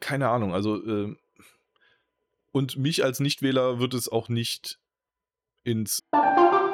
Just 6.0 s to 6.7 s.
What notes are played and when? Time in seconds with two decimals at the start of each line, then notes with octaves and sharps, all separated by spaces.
6.13 D4
6.23 G5
6.37 F4
6.52 G4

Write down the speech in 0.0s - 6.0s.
keine Ahnung. Also äh, und mich als Nichtwähler wird es auch nicht ins,